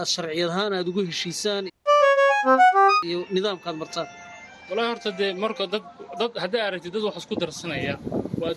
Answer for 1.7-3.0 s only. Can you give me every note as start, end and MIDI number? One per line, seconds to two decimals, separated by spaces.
1.87 2.01 74
2.02 2.12 73
2.17 2.29 73
2.30 2.41 80
2.45 2.54 60
2.58 2.68 78
2.74 2.87 67
2.88 2.97 87